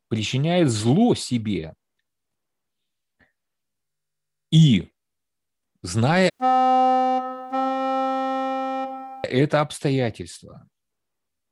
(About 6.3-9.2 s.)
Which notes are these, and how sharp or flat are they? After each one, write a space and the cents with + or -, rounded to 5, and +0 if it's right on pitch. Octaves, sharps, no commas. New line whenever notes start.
C4 -30
C4 +20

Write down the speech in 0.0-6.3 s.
причиняет зло себе. И Зная